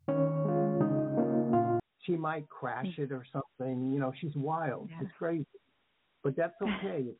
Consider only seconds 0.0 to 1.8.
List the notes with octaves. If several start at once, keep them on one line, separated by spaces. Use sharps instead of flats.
D#3 C#4 C#5
G#3 F4
C#3 D#4 D#5
A#3 C#4 F4
A#2 F4 F5